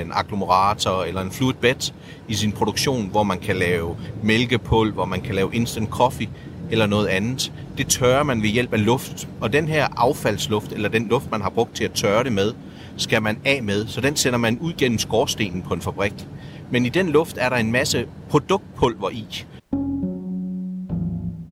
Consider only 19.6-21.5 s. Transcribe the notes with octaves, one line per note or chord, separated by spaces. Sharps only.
F1 C#4
F#3
G#1 D#2 E3 F3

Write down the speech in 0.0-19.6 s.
en agglomerator, eller en fluid bed i sin produktion, hvor man kan lave mælkepulver, hvor man kan lave instant coffee, eller noget andet, det tørrer man ved hjælp af luft. Og den her affaldsluft, eller den luft, man har brugt til at tørre det med, skal man af med, så den sender man ud gennem skorstenen på en fabrik. Men i den luft er der en masse produktpulver i.